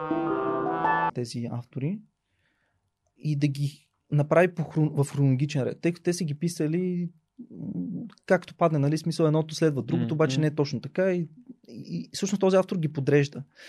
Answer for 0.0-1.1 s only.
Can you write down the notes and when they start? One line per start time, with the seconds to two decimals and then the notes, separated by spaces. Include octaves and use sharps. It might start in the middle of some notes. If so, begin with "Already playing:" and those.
Already playing: D#3 B4
0.11 E4
0.30 C3 G4
0.48 E4
0.66 E3 F#5
0.84 A5